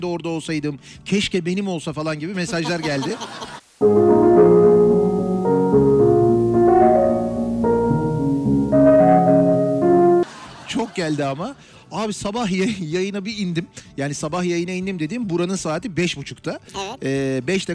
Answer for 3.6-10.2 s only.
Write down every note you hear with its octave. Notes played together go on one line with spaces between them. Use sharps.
G#2 G#4
F4
A#1 D#4
F4
F3 G#4
A#1
F#3
F#3
C#3 A#4
C#2 G#4
A#2 F4
A#1
A#1 F4
F#4
A#1 D#5
C#5
A#1
A#1
A#1 A#4
D#3
C#3
C#2
C#3 D#5
D#5
F3 F#5
C#3 D#5
C#3
F#3 F4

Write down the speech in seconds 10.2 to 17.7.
çok geldi ama abi sabah yay- yayına bir indim yani sabah yayına indim dediğim buranın saati beş buçukta. Evet. E, beşte